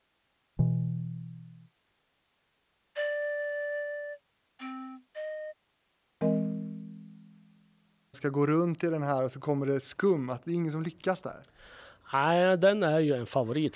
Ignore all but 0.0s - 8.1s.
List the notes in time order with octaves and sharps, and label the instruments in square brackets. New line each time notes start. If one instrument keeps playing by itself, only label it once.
[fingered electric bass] B2 E3
[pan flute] D5
C4
D#5
[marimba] E3 G#3 C4 A#4 D#5